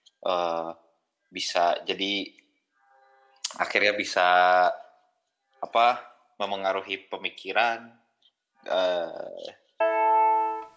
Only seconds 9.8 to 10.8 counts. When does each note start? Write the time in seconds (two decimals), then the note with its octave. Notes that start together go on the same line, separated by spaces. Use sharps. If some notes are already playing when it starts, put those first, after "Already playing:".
Already playing: E4 A4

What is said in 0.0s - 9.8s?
eh, bisa jadi akhirnya bisa apa memengaruhi pemikiran eh,